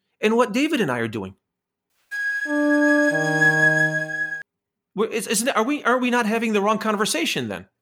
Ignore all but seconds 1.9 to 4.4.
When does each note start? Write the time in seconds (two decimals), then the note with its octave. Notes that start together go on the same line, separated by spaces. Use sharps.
2.12 G#6
2.47 D4
3.12 D#3